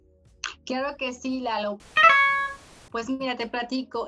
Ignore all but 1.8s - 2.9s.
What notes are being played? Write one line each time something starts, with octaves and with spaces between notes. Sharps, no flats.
D#5
E5
C#5